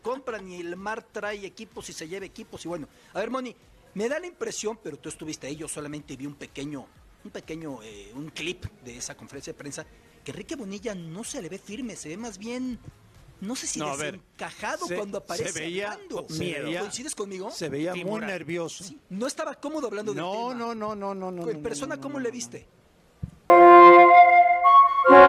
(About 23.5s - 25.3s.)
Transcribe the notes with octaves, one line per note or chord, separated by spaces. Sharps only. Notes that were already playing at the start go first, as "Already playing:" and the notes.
Already playing: F4 C5
F5
C#6
C#6
C#4 F#4 C5 F6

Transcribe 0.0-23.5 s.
compran y el mar trae equipos y se lleva equipos y bueno. A ver, Moni, me da la impresión, pero tú estuviste ahí, yo solamente vi un pequeño, un pequeño, eh, un clip de esa conferencia de prensa, que Enrique Bonilla no se le ve firme, se ve más bien no sé si no, desencajado cuando aparece se veía, miedo. ¿Coincides conmigo? Se veía muy nervioso. no estaba cómodo hablando del tema. No, no, no, no, no. ¿En persona cómo le viste?